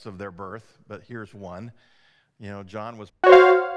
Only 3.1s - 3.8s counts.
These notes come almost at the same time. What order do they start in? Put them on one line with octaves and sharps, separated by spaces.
F#4 C#5 C5 F5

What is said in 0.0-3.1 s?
of their birth, but here's one. You know, John was